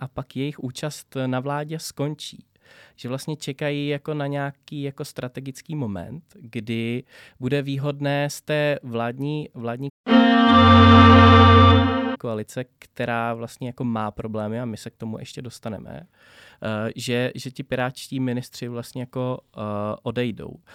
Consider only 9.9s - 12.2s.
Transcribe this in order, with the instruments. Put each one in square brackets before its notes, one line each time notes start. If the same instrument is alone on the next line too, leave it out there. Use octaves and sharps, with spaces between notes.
[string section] A#3 C4
[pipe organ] F#2 D6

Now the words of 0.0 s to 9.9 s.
a pak jejich účast na vládě skončí. že vlastně čekají jako na nějaký jako strategický moment, kdy bude výhodné z té vládní, vládní